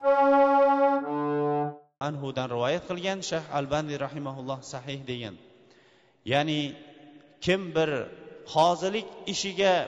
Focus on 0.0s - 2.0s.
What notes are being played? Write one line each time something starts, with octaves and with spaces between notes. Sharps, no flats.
C#4
D3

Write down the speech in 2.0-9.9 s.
anhudan rivoyat qilgan shayx albani rahimaulloh sahih degan. Ya'ni kim bir qozilik ishiga